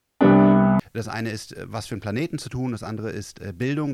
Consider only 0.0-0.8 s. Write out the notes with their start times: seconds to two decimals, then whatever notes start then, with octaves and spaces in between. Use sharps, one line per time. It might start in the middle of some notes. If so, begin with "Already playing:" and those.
0.21 C2 C3 G3 B3 D4